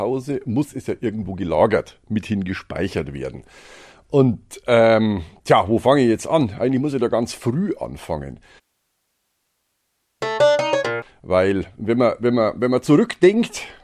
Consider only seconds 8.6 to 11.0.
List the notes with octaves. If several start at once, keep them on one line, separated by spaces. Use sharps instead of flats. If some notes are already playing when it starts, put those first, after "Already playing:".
A3
D4
D#4
C#5
A#2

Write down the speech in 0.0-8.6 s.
Hause, muss es ja irgendwo gelagert, mithin gespeichert werden. Und ähm, tja, wo fange ich jetzt an? Eigentlich muss ich da ganz früh anfangen.